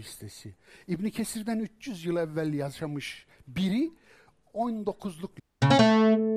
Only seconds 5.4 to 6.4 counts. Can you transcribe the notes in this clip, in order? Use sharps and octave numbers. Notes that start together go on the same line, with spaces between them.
C#3
C#4
A3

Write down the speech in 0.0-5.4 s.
listesi. İbn Kesir'den 300 yıl evvel yaşamış biri 19'luk